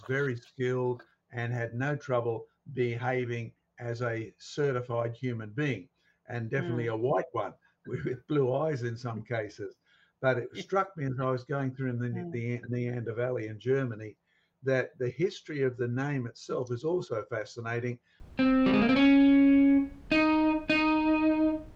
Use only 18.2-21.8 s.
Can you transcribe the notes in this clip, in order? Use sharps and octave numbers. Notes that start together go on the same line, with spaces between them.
C4
G3
G#3
A#3
C4
C#4
D#4
D#4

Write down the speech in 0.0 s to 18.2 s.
very skilled, and had no trouble behaving as a certified human being, and definitely mm. a white one with blue eyes in some cases. But it struck me as I was going through in the, mm. the Neander Valley in Germany that the history of the name itself is also fascinating